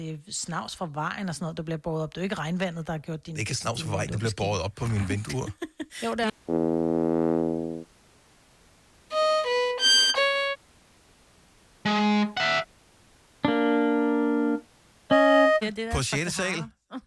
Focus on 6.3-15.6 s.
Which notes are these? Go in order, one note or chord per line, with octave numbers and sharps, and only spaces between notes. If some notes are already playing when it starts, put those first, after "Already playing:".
E2
D#5
B4
G6
C#5
G#3
E5 F#5
A#3 D4
C#4 D#5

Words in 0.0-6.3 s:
det er snavs fra vejen og sådan noget, der bliver båret op. Det er jo ikke regnvandet, der har gjort din... Det er ikke snavs for vej, det bliver båret op på mine vinduer. Jo, der.